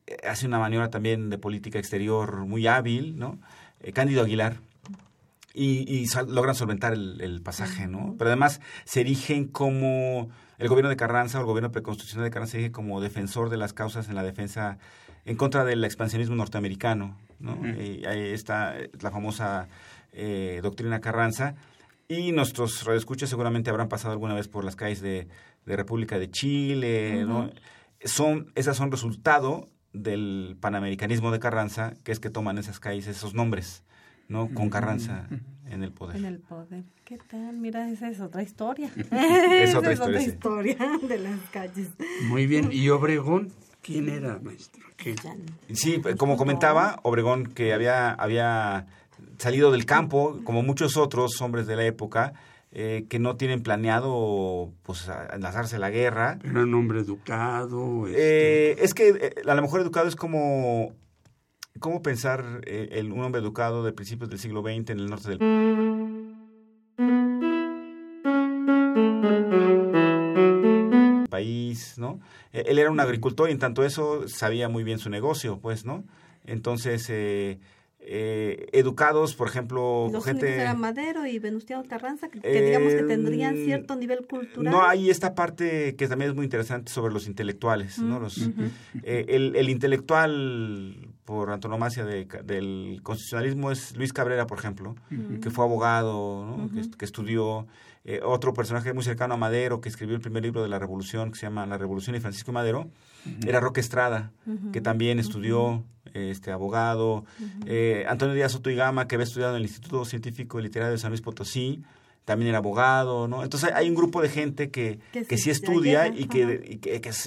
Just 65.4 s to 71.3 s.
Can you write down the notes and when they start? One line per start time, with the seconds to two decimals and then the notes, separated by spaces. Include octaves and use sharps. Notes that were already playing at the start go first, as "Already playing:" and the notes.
Already playing: A3
66.99 B3
67.42 E4
68.25 C#4
68.68 C#4
68.95 A3
69.23 G#3
69.51 F#3
69.93 E3
70.36 F#3
70.63 A3
70.92 B3